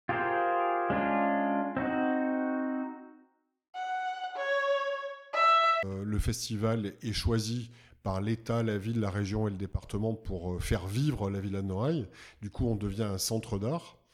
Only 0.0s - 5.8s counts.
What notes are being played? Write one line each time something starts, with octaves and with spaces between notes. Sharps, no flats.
F4 G4 G#4 A#4 C5
G#3 C#4 D4 F4
C4 D#4 F#4
F#5
C#5
E5